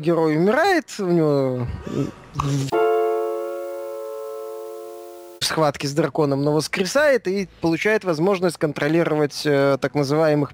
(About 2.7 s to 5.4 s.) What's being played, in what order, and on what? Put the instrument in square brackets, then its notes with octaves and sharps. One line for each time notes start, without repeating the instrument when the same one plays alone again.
[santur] F4 A4 C#5 F5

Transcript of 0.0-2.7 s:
герой умирает, у него в